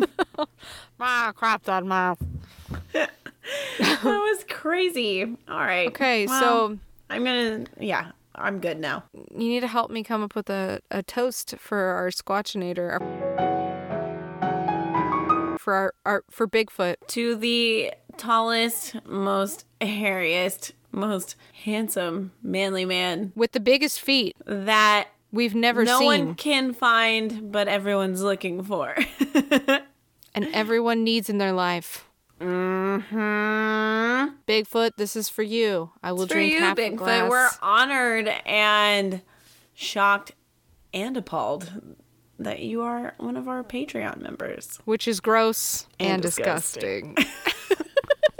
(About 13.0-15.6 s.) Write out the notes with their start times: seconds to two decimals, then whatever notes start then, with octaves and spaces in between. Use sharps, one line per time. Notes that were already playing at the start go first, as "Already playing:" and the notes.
Already playing: F#2 C#3 E3 B3 F#4 G#5
13.21 C#5
13.38 F#2 C#3 E3 B3 F#4 F#5
13.90 E2 C#3 F#3 E5
14.42 E2 C#3 F#3 F#5
14.68 G#5
14.94 E1 D#2 D#3 F#3 B5
15.12 C#6
15.29 D#6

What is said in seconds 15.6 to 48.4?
for our, our for Bigfoot. To the tallest, most hairiest, most handsome, manly man With the biggest feet that we've never no seen. No one can find, but everyone's looking for. and everyone needs in their life. mm-hmm. Bigfoot, this is for you. I will For drink you, half a Bigfoot. glass. We're honored and shocked and appalled that you are one of our Patreon members. which is gross and, And disgusting.